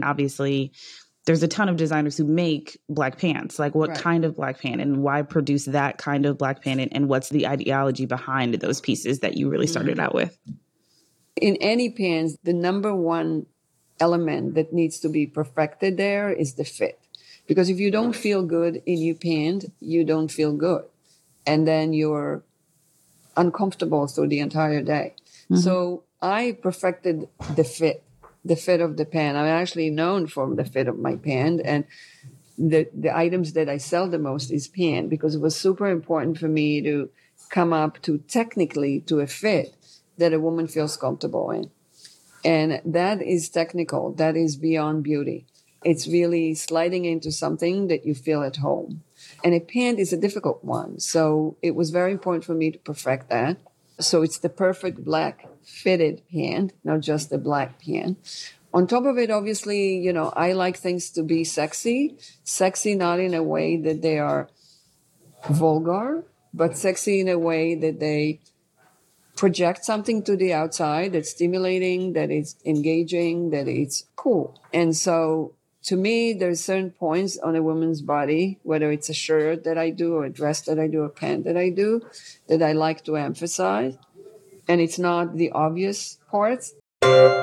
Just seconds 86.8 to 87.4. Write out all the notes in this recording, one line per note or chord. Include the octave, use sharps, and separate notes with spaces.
C3 G3 C4 F5